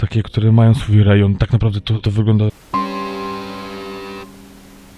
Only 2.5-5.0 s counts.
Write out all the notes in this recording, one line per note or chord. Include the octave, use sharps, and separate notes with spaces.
G3 C#4 G4 B4 C6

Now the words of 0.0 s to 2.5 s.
takie, które mają swój rejon. Tak naprawdę to, to wygląda